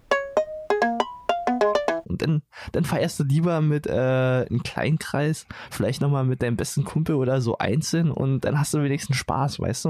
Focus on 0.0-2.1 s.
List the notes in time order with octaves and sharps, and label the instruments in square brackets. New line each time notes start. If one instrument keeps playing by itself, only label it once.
[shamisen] C#5
D#5
G#4
A#3
B5
F5
B3
G#3
D5
E3